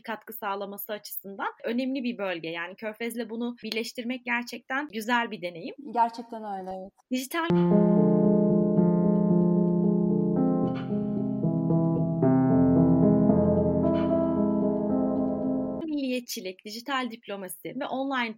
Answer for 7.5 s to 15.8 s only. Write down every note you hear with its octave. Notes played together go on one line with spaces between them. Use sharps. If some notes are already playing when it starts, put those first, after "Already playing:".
Already playing: F3
G#3
D3
G#3
F3
F3
G#3
F3
G#3
G#3
D3
C4
C3
G#3
C3
E3
E3
E3
C3
F2
E3
G#3
F2
G#3
E4
E4
G#3
G#3
C4
C4
C4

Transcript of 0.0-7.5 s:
katkı sağlaması açısından önemli bir bölge. Yani Körfez'le bunu birleştirmek gerçekten güzel bir deneyim. Gerçekten öyle. Evet. Dijital